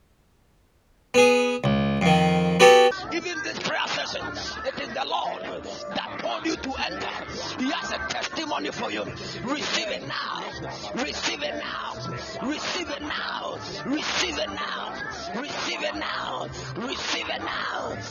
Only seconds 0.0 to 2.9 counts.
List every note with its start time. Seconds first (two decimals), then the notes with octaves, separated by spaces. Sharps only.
1.14 B3 G#4
1.64 C#2
2.01 F2 D#3
2.60 B3 F#4 G4 A4